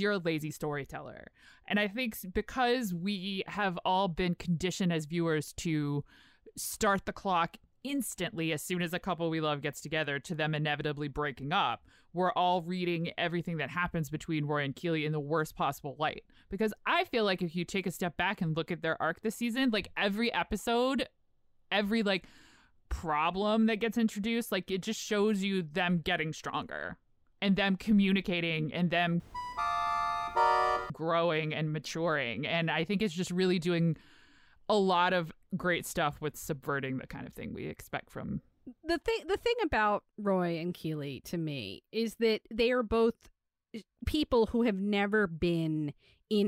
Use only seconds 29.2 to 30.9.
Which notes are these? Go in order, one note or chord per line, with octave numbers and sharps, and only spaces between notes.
B5
F5 A5 D6 D#6
F#4 A#4 D5 D#5 A#5 B5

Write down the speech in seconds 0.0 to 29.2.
you're a lazy storyteller. And i think because we have all been conditioned as viewers to start the clock instantly as soon as a couple we love gets together to them inevitably breaking up we're all reading everything that happens between roy and keeley in the worst possible light. Because i feel like if you take a step back and look at their arc this season like every episode every like problem that gets introduced like it just shows you them getting stronger and them communicating and them